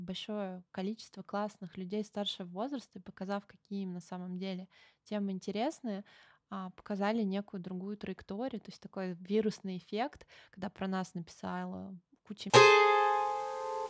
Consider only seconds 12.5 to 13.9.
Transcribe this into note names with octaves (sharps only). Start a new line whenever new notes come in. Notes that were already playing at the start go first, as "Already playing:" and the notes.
G#4 A4 C5 G#5